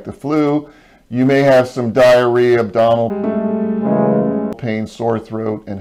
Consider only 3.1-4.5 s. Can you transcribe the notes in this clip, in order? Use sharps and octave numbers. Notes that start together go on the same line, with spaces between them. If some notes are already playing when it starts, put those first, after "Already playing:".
Already playing: G3 G#3
A3
F#2 C#3 E3 G#3